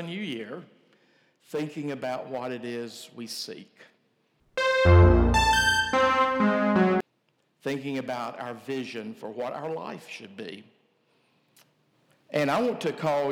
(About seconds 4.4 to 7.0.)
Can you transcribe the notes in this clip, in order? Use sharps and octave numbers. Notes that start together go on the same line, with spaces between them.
C5
F2
A#1
A5
G6
C4
G#3
F#3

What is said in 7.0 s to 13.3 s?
thinking about our vision for what our life should be. And I want to call